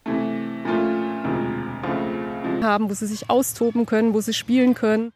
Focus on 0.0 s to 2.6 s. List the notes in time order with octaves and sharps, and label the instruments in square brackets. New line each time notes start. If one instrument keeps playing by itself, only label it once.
[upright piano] C3 E3 A3
A#2 F3 A3 C#4 F4
E1 D2 C3 F3 G#3
C#2 C#3 F3 A3 C4
C3 F3 G#3